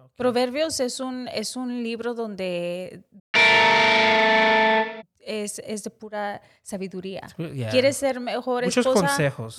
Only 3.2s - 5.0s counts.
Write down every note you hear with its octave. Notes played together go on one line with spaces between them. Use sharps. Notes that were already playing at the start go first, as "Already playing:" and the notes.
A3 A#4